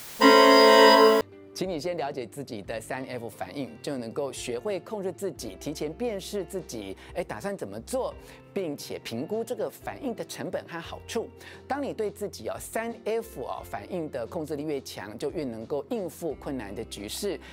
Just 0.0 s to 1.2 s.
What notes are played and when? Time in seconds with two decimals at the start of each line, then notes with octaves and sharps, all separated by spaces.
0.21 A3 C#4 C5 A#5 B5